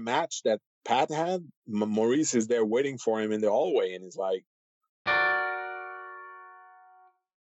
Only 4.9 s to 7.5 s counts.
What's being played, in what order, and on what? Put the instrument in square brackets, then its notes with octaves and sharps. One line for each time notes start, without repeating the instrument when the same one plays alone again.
[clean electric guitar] F#4 A#4 D5